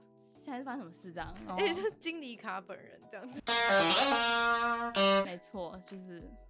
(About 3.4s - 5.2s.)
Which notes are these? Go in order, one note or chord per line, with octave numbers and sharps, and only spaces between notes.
A#3
G3
E3
F#3
C#4
A#3
G3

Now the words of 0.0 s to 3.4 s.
现在是发生什么事这样？也是经理卡本人这样子。